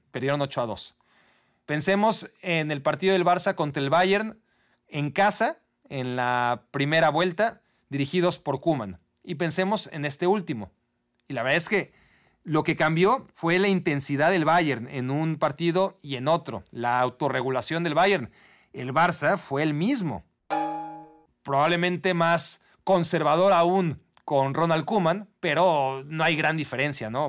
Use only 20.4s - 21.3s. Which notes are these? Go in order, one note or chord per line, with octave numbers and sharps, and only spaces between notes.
D#3 D5 G#5